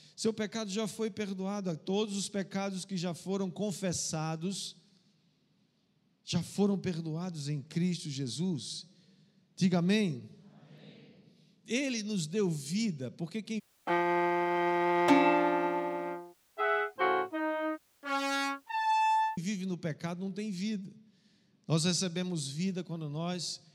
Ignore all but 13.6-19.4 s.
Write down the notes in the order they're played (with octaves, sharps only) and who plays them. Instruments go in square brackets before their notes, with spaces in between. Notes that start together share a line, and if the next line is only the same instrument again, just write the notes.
[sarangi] F3
[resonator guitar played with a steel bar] C#4 D4 A5
[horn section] G#4 E5 F#5
A2 C#3 F#4 C5 F5 G#5
D#4
[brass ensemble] C#4
A5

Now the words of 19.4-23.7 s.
vive no pecado não tem vida. Nós recebemos vida quando nós